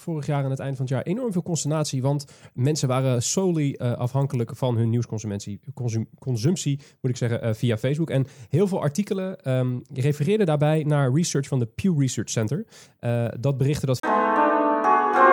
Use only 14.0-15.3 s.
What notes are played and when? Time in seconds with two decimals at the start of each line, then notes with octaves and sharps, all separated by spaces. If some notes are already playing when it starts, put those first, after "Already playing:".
14.03 G#3 A3 B3 D#4
14.36 D4
14.84 F#4 G#4
15.13 A#3 C4 F4 F#4